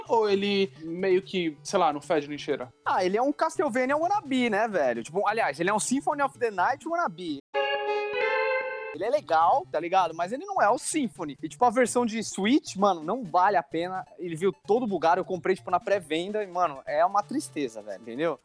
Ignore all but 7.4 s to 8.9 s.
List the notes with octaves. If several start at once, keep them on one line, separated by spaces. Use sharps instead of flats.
G#4 C#5
G#4
B4
A4 C5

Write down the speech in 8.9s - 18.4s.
Ele é legal, tá ligado? Mas ele não é o Symphony. E, tipo, a versão de Switch, mano, não vale a pena. Ele viu todo bugado, eu comprei, tipo, na pré-venda e, mano, é uma tristeza, velho, entendeu?